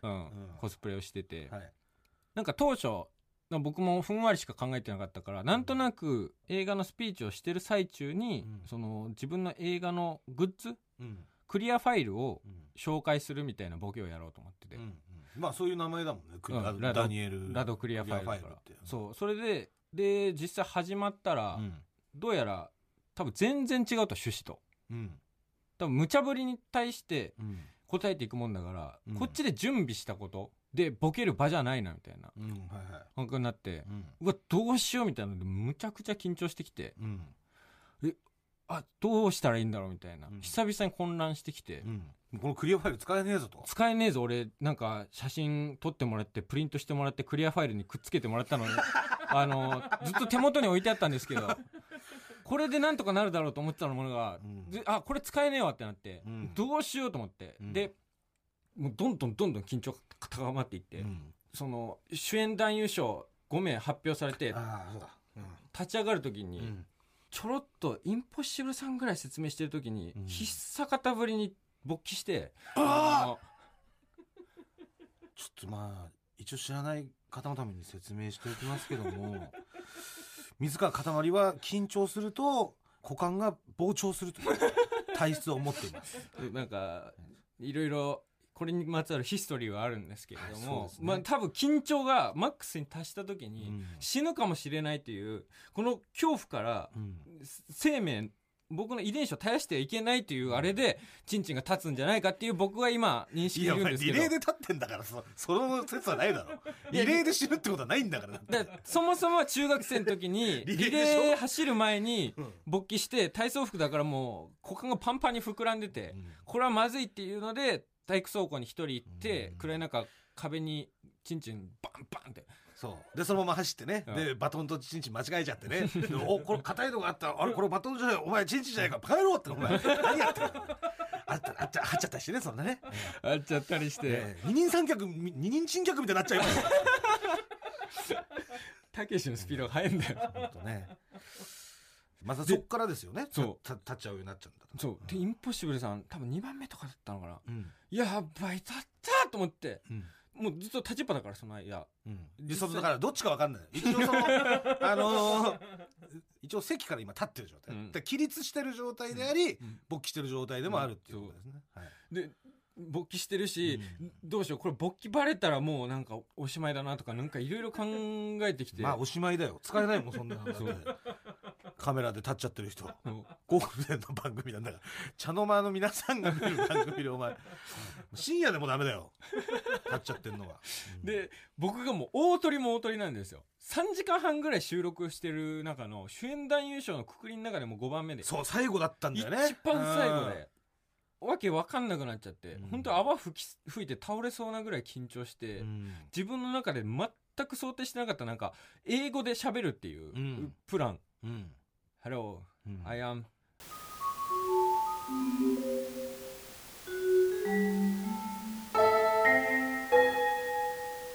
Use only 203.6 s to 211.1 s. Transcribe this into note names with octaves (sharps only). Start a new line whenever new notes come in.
D#6
C#6
F#4
A5
D#6
C4
B3
G4
C5
F#4
G#4
G3
A3
A4 E5
C4 A#6 C7
B4 G#5 A#6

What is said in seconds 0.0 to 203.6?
うん、うん。コスプレをしてて、はい。なんか当初、僕もふんわりしか考えてなかったから、なんとなく映画のスピーチをしてる最中に、うん。その、自分の映画のグッズ、うん。クリアファイルをうん。紹介するみたいなボケをやろうと思ってて、うんうん。まあそういう名前だもんね。クリうんダニエルラドクリアファイルだかそう、それで、で、実際始まったら、うん。どうやら、多分全然違うと趣旨と。うん。多分無茶ぶりに対してうん。答えていくもんだから、うん。こっちで準備したことでボケる場じゃないなみたいな。うんはいはい。感覚になってう、わ、どうしようみたいなので、むちゃくちゃ緊張してきて、うん。あ、どうしたらいいんだろうみたいな。うん。久々に混乱してきて、うんこのクリアファイル使えねえぞと。使えねえぞ、俺、なんか、写真撮ってもらって、プリントしてもらって、クリアファイルにくっつけてもらったの。に、あの、ずっと手元に置いてあったんですけど、これでなんとかなるだろうと思ってたものが、うん。であ、これ使えねえわってなって、うん。どうしようと思って、うん。で、もうどんどんどんどん緊張が高まっていって、うん。その、主演男優賞5名発表されて、立ち上がるときに、うん。ちょろっと、インポッシブルさんぐらい説明してるときに、うん。必殺方ぶりに勃起して、あのちょっとまあ一応知らない方のために説明しておきますけども水川かたまりは緊張すると股間が膨張するという体質を持っています。なんか、いろいろ、これにまつわるヒストリーはあるんですけれども、ですね。まあ多分緊張がマックスに達した時にうん。死ぬかもしれないという、この恐怖からうん。生命、僕の遺伝子を絶やしてはいけないというあれで、チンチンが立つんじゃないかっていう僕は今認識いるんですけど。リレーで立ってんだからそ その説はないだろ。リレーで死ぬってことはないんだからでそもそもは中学生の時に、 リリレー走る前にうん。勃起して、体操服だからもう股間がパンパンに膨らんでて、うん。これはまずいっていうので、体育倉庫に一人行って、うん。暗い中、壁にチンチンバンバンって。そうでそのまま走ってね、うんでバトンとチンチン間違えちゃってね でおこれ硬いのがあったらあれこれバトンじゃないお前チンチンじゃないか帰ろうってお前 何やってるの？あったあっちゃはっちゃったりしてねそんなね、あっちゃったりして、ええ二人三脚み二人珍客みたいになっちゃいますよたけしのスピードが速いんだよ。ほんとね。またそっからですよね。そうた立っちゃうようになっちゃうんだと。そう。で、インポッシブルさん、多分2番目とかだったのかな。うん。やばい、立ったと思って。うん。もうずっと立ちっぱだから、その間。うん。で、その、だからどっちかわかんない。一応その、あのー一応席から今立ってる状態。うんで起立してる状態であり、ん勃起してる状態でもあるっていうことですね。はい。で、勃起してるし、どうしよう、これ勃起バレたらもうなんかおしまいだなとか、なんかいろいろ考えてきて。まあおしまいだよ。使えないもん、そんなのだって。カメラで立っちゃってる人。ゴールデンの番組なんだから。茶の間の皆さんが見る番組でお前、深夜でもダメだよ。立っちゃってんのは。で、僕がもう大鳥も大鳥なんですよ。3時間半ぐらい収録してる中の主演男優賞のくくりの中でも5番目で。そう、最後だったんだよね。一番最後で。わけわかんなくなっちゃって、うん本当泡吹き、吹いて倒れそうなぐらい緊張して、うん。自分の中で全く想定してなかったなんか、英語で喋るっていう、んプラン。うん。Hello, うん I am